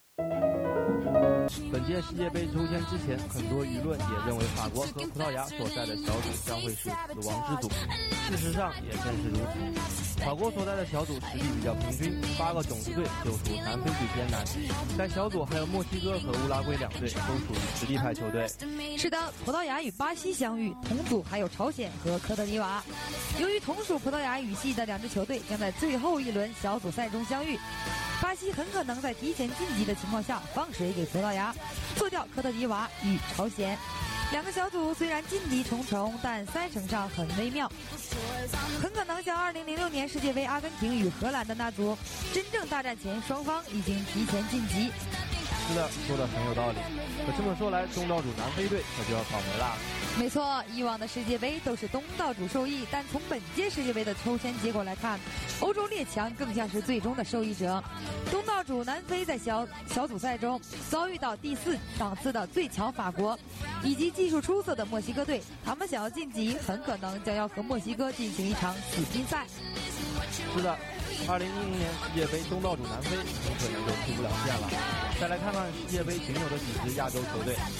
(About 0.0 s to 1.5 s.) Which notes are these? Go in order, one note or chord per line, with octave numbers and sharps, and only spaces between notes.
E3 E5
F#2 E5
D#5
E3 C#5
B4
F#2 A#4
C#2 B4
C#3 E5
D#5
C#3 C#5